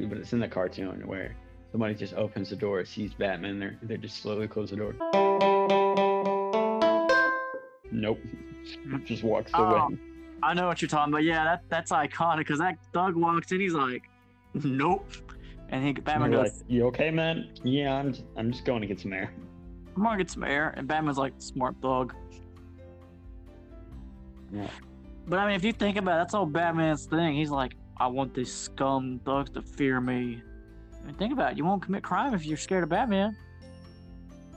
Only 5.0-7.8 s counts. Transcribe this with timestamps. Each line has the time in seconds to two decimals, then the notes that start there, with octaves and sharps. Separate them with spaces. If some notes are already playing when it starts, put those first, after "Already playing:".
Already playing: E4
5.13 G3
5.41 G3
5.70 G3
5.97 G3
6.25 G3
6.53 A3
6.82 E4
7.09 C5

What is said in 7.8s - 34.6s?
Nope, just walks Oh. I know what you're talking about. Yeah, that that's iconic because that Doug walks in, he's like, "Nope," and he Batman goes, like, "You okay, man? Yeah, I'm. Just, I'm just going to get some air." "I'm gonna get some air," and Batman's like, "Smart thug." Yeah. But I mean, if you think about it, that's all Batman's thing. He's like, "I want these scum thugs to fear me." I mean, think about it. You won't commit crime if you're scared of Batman.